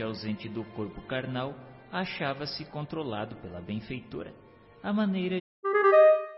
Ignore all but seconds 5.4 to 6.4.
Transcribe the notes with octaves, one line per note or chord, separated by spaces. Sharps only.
G4
G#4
G4
D#5